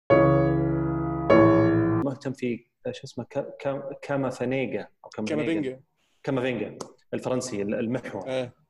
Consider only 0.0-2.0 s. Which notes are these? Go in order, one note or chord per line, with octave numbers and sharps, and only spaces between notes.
C#2 C#3 E3 C#5
A#1 A2 E3 C#5